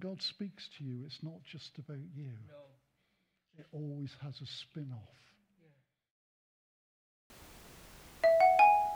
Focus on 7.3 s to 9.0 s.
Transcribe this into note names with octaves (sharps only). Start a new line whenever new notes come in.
E5
F#5
G#5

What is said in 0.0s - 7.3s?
God speaks to you, it's not just about you, No. it always has a spin off.